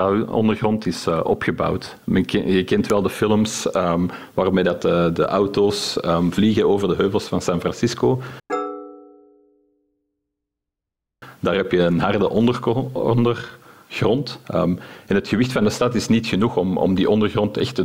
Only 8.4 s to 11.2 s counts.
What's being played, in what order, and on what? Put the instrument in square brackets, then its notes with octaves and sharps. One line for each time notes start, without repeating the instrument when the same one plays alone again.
[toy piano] D4 G#4 A#4 B4 F#5 E6